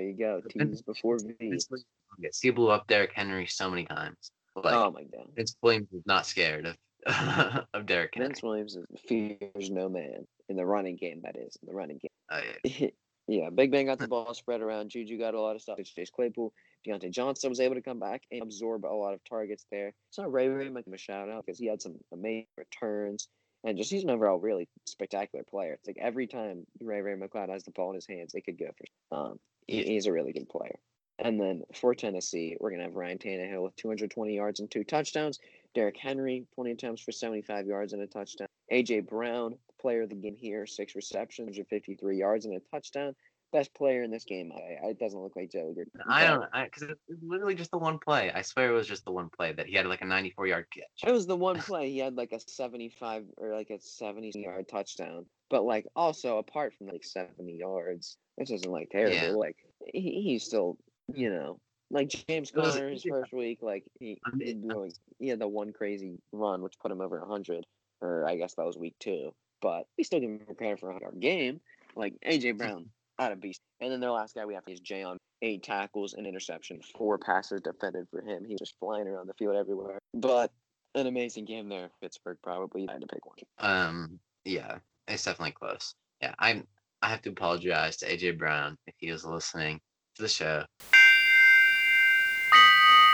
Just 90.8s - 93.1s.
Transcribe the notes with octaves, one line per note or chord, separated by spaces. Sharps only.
G6 C7 D7 F7
D#6 A#6 B6 C#7 F#7